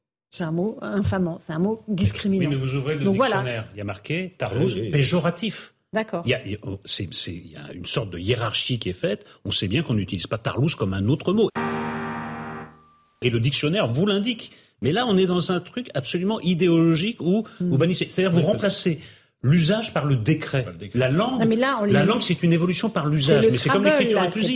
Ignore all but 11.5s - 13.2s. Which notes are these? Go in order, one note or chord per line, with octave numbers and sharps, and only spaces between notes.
A1 D#2 A#3 G4 A#5 D6